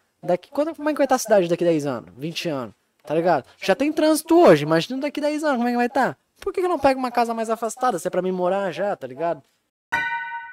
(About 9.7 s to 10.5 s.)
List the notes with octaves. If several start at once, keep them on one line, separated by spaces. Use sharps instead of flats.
A#5 F#6 A#6 B6 D7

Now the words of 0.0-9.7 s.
daqui, quando, como é que vai estar a cidade daqui 10 anos, 20 anos, tá ligado? Já tem trânsito hoje, imagina daqui 10 anos, como é que vai estar? Por que, eu não pego uma casa mais afastada? Se é pra mim morar já, tá ligado?